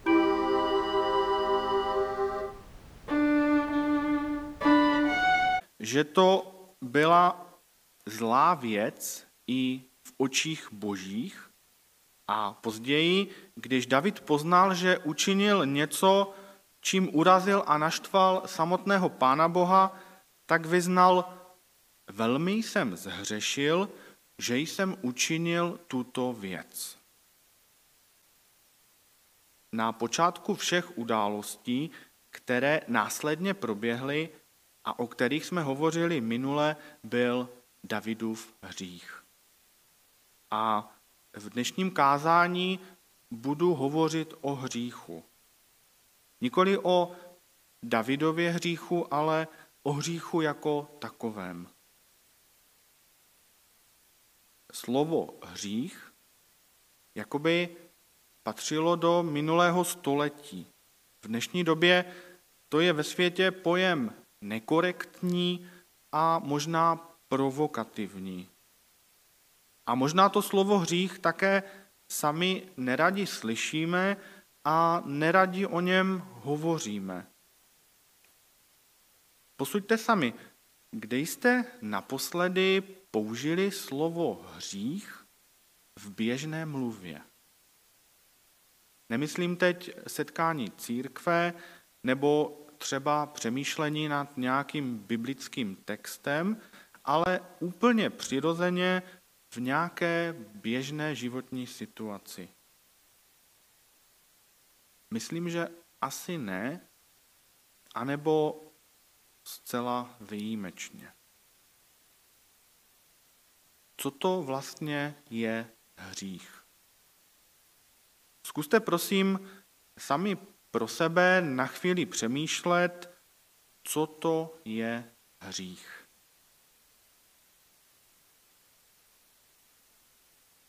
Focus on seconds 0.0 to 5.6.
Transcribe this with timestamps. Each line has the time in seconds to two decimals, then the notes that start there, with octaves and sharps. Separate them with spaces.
0.06 G#3 C4 E4 G4 B5 G6 D7
3.08 D4
3.71 D4
4.61 D4 B5
5.05 F#5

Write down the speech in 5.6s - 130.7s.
že to byla zlá věc i v očích božích a později, když David poznal, že učinil něco, čím urazil a naštval samotného Pána Boha, tak vyznal, velmi jsem zhřešil, že jsem učinil tuto věc. Na počátku všech událostí, které následně proběhly a o kterých jsme hovořili minule, byl Davidův hřích. A v dnešním kázání budu hovořit o hříchu. Nikoli o Davidově hříchu, ale o hříchu jako takovém. Slovo hřích jakoby patřilo do minulého století. V dnešní době to je ve světě pojem nekorektní a možná provokativní. A možná to slovo hřích také sami neradi slyšíme a neradi o něm hovoříme. Posuďte sami, kde jste naposledy použili slovo hřích v běžné mluvě? Nemyslím teď setkání církve nebo třeba přemýšlení nad nějakým biblickým textem, ale úplně přirozeně v nějaké běžné životní situaci. Myslím, že asi ne, anebo zcela výjimečně. Co to vlastně je hřích? Zkuste prosím sami pro sebe na chvíli přemýšlet, co to je hřích.